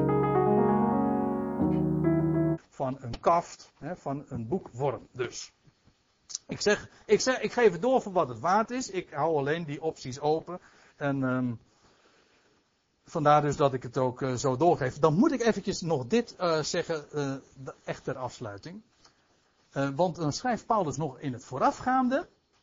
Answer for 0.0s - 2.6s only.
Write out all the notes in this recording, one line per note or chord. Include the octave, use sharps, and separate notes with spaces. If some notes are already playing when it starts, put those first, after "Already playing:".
Already playing: C#2 C#3 F#3 D#4 A#4
G#4
G#4
F#4
G#3
A#3
G#3
A#3
C#4
D#2 D#3 F#3
E4
E4
E4